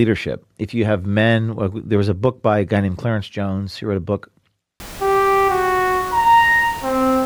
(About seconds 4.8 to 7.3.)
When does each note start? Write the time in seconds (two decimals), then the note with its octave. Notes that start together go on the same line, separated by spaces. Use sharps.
5.02 G4
5.50 F#4
6.12 A#5
6.83 C4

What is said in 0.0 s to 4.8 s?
leadership. If you have men, well, there was a book by a guy named Clarence Jones. He wrote a book.